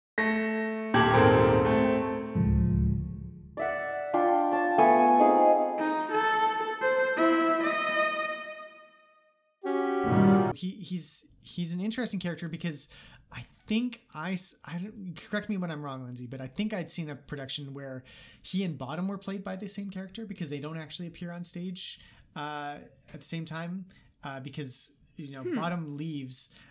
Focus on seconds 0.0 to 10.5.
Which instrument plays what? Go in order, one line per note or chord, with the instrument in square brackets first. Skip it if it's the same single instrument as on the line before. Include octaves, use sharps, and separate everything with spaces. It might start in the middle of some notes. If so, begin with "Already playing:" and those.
[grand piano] A3 A#6
D#1 A#2 G4 A5 G#6 F#7
D#1 G#2 C4 A4 A#4
A3 C4
[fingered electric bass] D1 C#2 F3 G#3
[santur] D5 E5 F#5
D4 F4 G5
C#5 A5
A3 B3 A4 G#5
C4 D#4 G#4 F5
[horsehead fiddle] D#4
A4
C5
E4 E5
D#5
[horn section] C#4 F#4 G4
[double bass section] A#2 D#3 G3